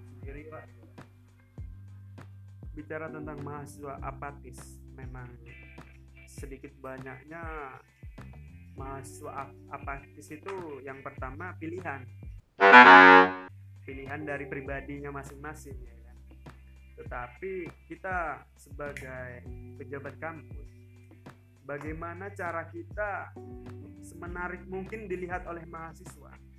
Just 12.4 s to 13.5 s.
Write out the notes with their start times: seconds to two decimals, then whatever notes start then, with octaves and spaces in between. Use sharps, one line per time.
12.61 G2
12.72 B2
12.83 F#2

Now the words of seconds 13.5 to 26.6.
Pilihan dari pribadinya masing-masing ya kan? Tetapi kita sebagai pejabat kampus bagaimana cara kita semenarik mungkin dilihat oleh mahasiswa?